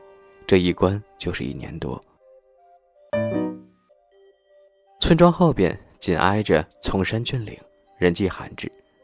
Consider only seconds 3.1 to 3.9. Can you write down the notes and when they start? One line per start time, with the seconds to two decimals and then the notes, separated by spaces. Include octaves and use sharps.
3.13 A2 D5
3.31 F#3 B3 D#4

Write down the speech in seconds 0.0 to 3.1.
这一关就是一年多。